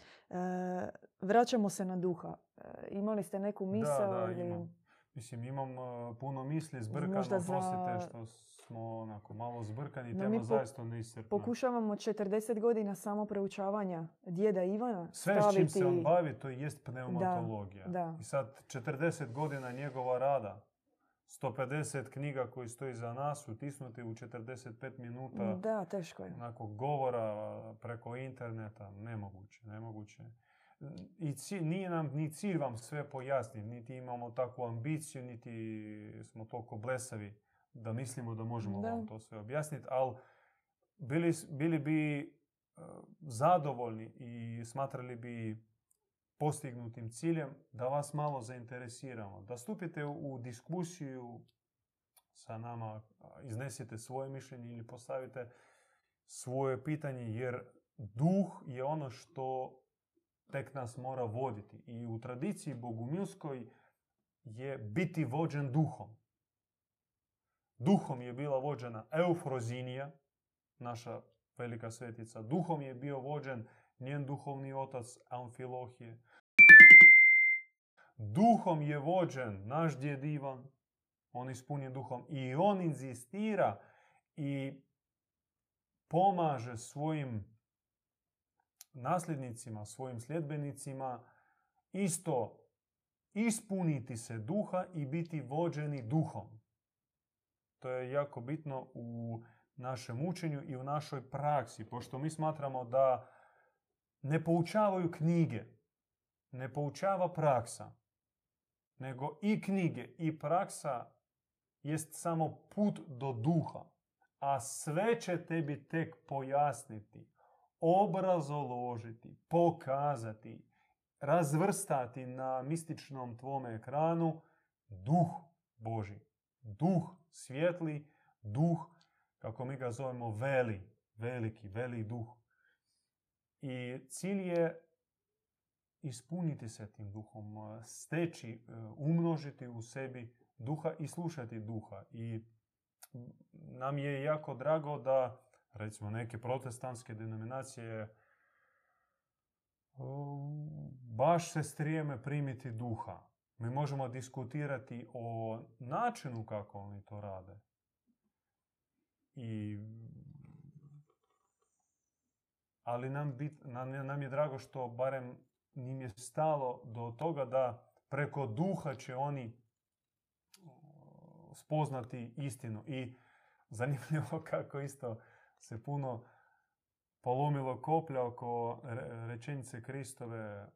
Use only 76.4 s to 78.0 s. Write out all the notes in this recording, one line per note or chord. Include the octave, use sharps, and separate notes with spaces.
D7
A6
C7
C7
C7